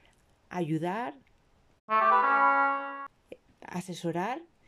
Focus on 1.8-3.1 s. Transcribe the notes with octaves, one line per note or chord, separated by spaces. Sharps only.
A3
G4
B4
C#4